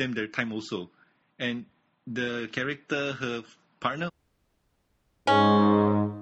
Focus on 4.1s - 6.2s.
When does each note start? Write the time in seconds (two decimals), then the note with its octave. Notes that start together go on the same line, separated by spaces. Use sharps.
5.27 G#2 C#4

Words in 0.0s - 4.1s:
them their time also. And the character, her partner,